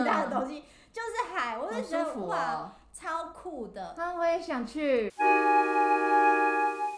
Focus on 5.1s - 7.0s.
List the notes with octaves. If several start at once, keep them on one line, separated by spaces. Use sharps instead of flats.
D#4 F#4 G4 A#4 G#5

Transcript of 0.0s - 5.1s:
其他的东西，就是海。我就觉得、哦、哇。超酷的，那我也想去。